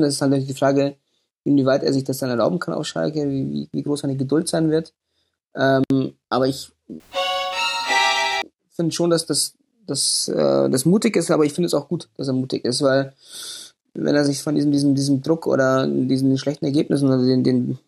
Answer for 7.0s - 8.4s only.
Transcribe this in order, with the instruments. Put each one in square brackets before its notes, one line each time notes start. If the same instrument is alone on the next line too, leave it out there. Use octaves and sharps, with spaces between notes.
[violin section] C#5 F#5
A#5 E6 F6
G4 E5 G#5 A#5 D6 B6